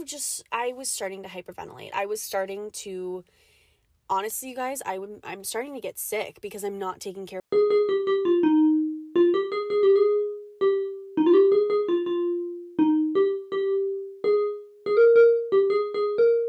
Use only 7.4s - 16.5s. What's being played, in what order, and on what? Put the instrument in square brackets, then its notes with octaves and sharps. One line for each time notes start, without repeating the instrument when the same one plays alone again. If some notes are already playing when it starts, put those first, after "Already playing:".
[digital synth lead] G#4
G#4
G4
G4
F4
D#4
F4
G4
G#4
G#4
G4
G#4
G4
D#4
F4
G4
G#4
G#4
F4
F4
D#4
G4
G4
G#4
G#4
A#4
A#4
G4
G#4
G#4
A#4